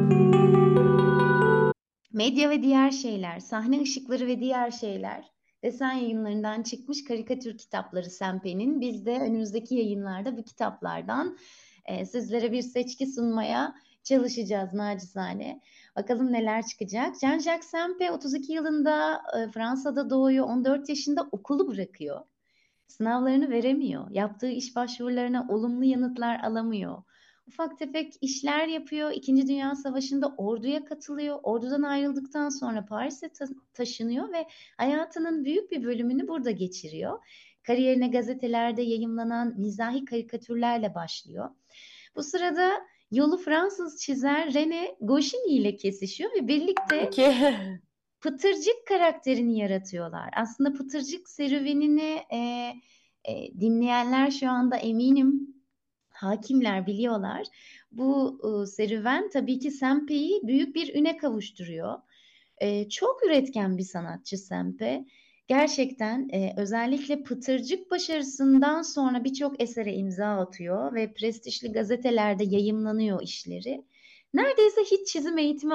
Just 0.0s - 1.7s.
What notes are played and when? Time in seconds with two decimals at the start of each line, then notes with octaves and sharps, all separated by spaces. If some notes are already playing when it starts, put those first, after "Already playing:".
Already playing: D3 G3 A#3 G4
0.11 F#4
0.33 G4
0.54 G4
0.77 B4
0.99 B4
1.19 B4
1.42 A4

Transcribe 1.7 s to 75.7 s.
medya ve diğer şeyler, sahne ışıkları ve diğer şeyler. Desen yayınlarından çıkmış karikatür kitapları Sempe'nin. Biz de önümüzdeki yayınlarda bu kitaplardan e, sizlere bir seçki sunmaya çalışacağız nacizane. Bakalım neler çıkacak. Jean-Jacques Sempe 32 yılında e, Fransa'da doğuyor. 14 yaşında okulu bırakıyor. Sınavlarını veremiyor. Yaptığı iş başvurularına olumlu yanıtlar alamıyor. Ufak tefek işler yapıyor. İkinci Dünya Savaşı'nda orduya katılıyor. Ordudan ayrıldıktan sonra Paris'e ta taşınıyor ve hayatının büyük bir bölümünü burada geçiriyor. Kariyerine gazetelerde yayımlanan mizahi karikatürlerle başlıyor. Bu sırada yolu Fransız çizer René Goscinny ile kesişiyor ve birlikte. Pıtırcık karakterini yaratıyorlar. Aslında Pıtırcık serüvenini e, e, dinleyenler şu anda eminim hakimler biliyorlar. Bu e, serüven tabii ki Sempe'yi büyük bir üne kavuşturuyor. E, çok üretken bir sanatçı Sempe. Gerçekten e, özellikle Pıtırcık başarısından sonra birçok esere imza atıyor ve prestijli gazetelerde yayımlanıyor işleri. Neredeyse hiç çizim eğitimi